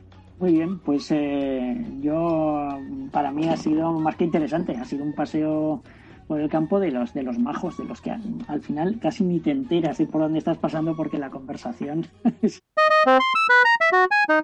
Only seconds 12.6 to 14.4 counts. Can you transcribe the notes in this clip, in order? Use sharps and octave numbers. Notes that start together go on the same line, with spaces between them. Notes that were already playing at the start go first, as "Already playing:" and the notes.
D#5
D#5
C4
C6
E6
B4
A#5
E5
F#4
G#5
D#4